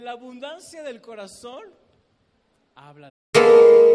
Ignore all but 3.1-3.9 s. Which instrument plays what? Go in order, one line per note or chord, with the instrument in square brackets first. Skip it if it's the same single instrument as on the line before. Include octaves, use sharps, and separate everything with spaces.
[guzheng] G#3 A#3 B3 A4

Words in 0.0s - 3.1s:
la abundancia del corazón, habla